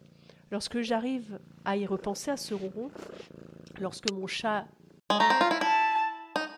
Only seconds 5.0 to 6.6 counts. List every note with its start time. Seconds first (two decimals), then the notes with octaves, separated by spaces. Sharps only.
5.10 G#3
5.20 A3 A#5
5.30 C4
5.41 F4
5.51 E4
5.61 E4 A5
6.36 D#4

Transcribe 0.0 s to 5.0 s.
Lorsque j'arrive à y repenser à ce ronron, lorsque mon chat